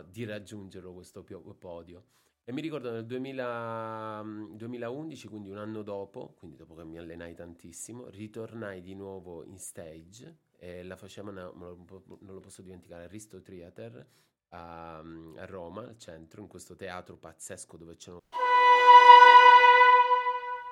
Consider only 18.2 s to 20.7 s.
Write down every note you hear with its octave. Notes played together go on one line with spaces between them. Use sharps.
B4 B5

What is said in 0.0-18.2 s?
Di raggiungerlo questo podio. E mi ricordo nel 2000, 2011, quindi un anno dopo, quindi dopo che mi allenai tantissimo, ritornai di nuovo in stage e la facevano, non lo posso dimenticare, Risto Theater a, a, Roma, al centro, in questo teatro pazzesco dove c'erano